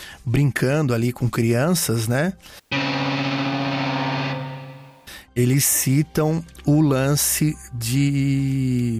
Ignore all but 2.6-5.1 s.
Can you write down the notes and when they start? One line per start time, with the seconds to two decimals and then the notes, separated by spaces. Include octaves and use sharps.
2.72 C#3 C4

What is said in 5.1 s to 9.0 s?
Eles citam o lance de.